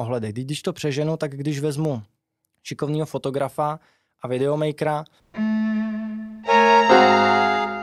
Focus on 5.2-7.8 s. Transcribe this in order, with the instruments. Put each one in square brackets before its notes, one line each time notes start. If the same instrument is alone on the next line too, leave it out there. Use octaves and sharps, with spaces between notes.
[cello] A3
[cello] A3 E5 [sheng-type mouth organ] A#4 C#5 G#5 [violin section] A#5
[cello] G#2 [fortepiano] C4 F#4 [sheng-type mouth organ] G#4 F5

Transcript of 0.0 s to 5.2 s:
ohledech. Když to přeženu, tak když vezmu šikovného fotografa a videomakera